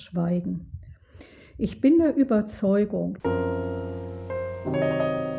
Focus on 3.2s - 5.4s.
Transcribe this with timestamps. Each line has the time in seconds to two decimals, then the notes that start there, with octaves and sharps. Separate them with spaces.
3.24 F#2 F3 C4 A#4
4.30 C5
4.65 C3 D#3 F#3 C4
4.74 C#5
4.82 D#5
4.91 C#5
5.00 D#5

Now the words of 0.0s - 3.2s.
Schweigen. Ich bin der Überzeugung,